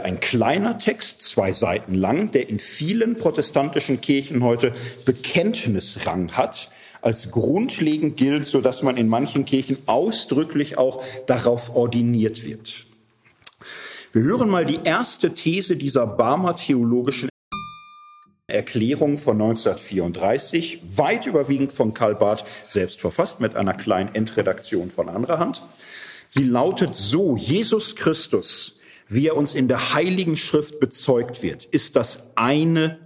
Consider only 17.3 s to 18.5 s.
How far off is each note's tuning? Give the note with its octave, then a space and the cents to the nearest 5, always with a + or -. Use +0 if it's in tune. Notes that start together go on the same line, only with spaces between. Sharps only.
D6 +35